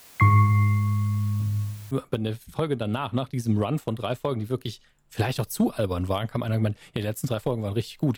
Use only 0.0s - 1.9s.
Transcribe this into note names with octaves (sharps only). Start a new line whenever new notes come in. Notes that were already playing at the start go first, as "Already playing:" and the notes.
G#2 C#6 C7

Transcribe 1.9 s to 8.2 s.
bei der Folge danach, nach diesem Run von drei Folgen, die wirklich vielleicht auch zu albern waren, kam einer gemeint, ja, die letzten drei Folgen waren richtig gut.